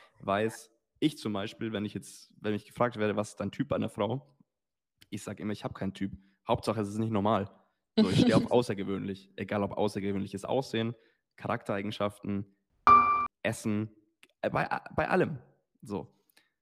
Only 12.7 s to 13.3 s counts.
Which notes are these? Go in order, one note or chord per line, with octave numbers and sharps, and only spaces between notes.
D6